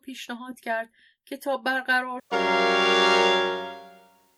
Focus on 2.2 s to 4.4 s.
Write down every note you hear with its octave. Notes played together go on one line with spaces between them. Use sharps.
F#2 G3 A#4 C#5 F5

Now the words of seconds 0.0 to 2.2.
پیشنهاد کرد که تا برقرار